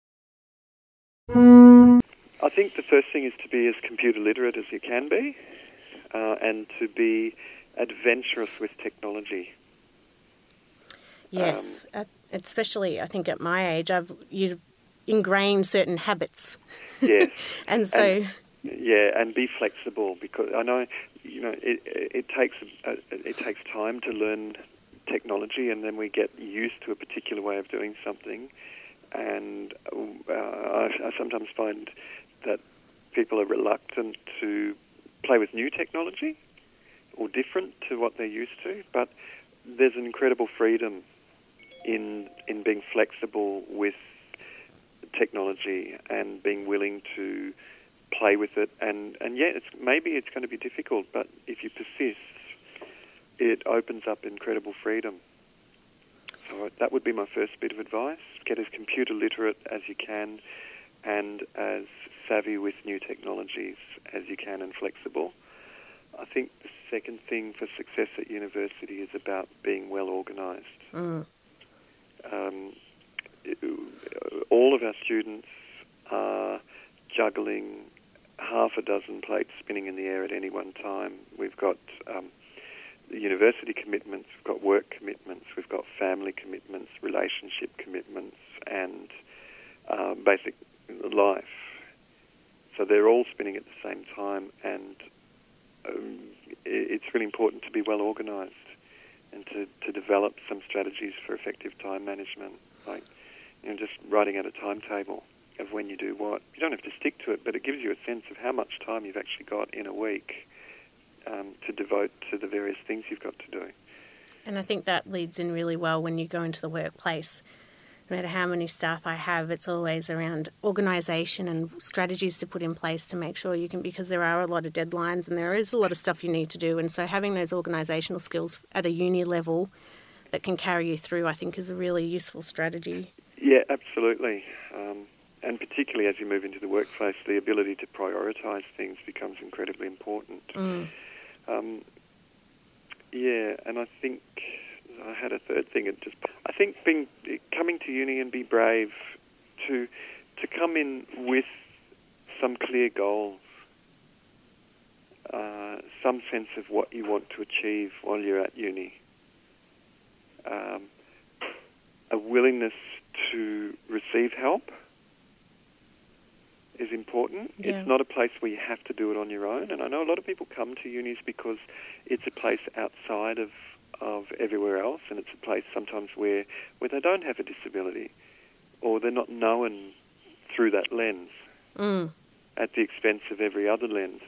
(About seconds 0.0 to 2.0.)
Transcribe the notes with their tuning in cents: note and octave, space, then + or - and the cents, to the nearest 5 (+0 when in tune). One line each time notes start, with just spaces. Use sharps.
B3 -20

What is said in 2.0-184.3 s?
I think the first thing is to be as computer literate as you can be, uh, and to be adventurous with technology. Yes, uh, especially I think at my age, I've you ingrained certain habits, Yes. and so And- Yeah, and be flexible because I know you know it, it takes it takes time to learn technology, and then we get used to a particular way of doing something. And uh, I, I sometimes find that people are reluctant to play with new technology or different to what they're used to. But there's an incredible freedom in in being flexible with technology and being willing to play with it. And, and yeah, it's, maybe it's going to be difficult, but if you persist, it opens up incredible freedom. So that would be my first bit of advice. Get as computer literate as you can and as savvy with new technologies as you can and flexible. I think the second thing for success at university is about being well organised. mm, Um, all of our students are juggling half a dozen plates spinning in the air at any one time. We've got um, university commitments, we've got work commitments, we've got family commitments, relationship commitments, and um, basic life. So they're all spinning at the same time, and um, it's really important to be well organised and to, to develop some strategies for effective time management, like you know, just writing out a timetable of when you do what. You don't have to stick to it, but it gives you a sense of how much time you've actually got in a week um, to devote to the various things you've got to do. and I think that leads in really well when you go into the workplace. No matter how many staff I have, it's always around organisation and strategies to put in place to make sure you can, because there are a lot of deadlines and there is a lot of stuff you need to do. And so having those organisational skills at a uni level that can carry you through, I think, is a really useful strategy. Yeah, absolutely. Um, and particularly as you move into the workplace, the ability to prioritise things becomes incredibly important. Mm. Um, yeah, and I think I had a third thing. It just I think being coming to uni and be brave to to come in with some clear goals, uh, some sense of what you want to achieve while you're at uni, um, a willingness to receive help is important. Yeah. It's not a place where you have to do it on your own. And I know a lot of people come to unis because it's a place outside of, of everywhere else, and it's a place sometimes where, where they don't have a disability or they're not known through that lens Mm. at the expense of every other lens.